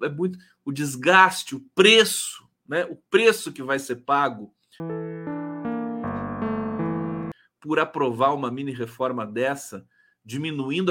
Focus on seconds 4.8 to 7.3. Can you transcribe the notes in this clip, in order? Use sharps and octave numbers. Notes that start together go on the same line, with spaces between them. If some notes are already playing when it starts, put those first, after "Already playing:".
Already playing: E3
A4
D4
A#3
G1
A3
E3